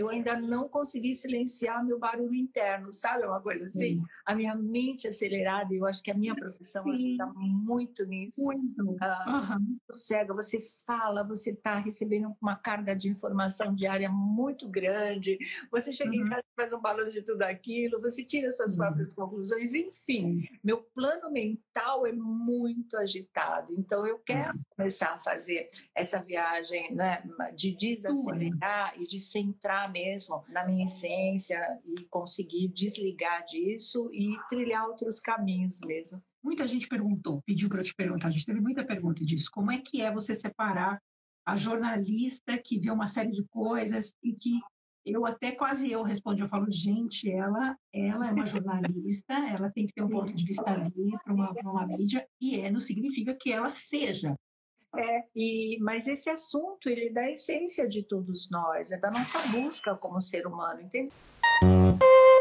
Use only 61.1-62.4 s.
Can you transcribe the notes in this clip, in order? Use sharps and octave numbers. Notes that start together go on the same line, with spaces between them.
A#5
F#2
C5